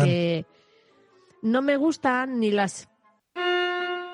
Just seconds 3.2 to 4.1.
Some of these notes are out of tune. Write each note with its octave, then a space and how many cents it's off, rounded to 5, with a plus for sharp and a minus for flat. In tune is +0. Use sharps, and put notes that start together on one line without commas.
F4 +35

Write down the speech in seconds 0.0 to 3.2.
porque no me gustan ni las